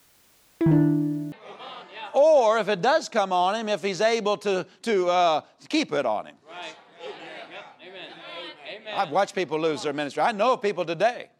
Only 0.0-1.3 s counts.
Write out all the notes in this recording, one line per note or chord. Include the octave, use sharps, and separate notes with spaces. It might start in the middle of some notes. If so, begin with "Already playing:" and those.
E4
D#3
D4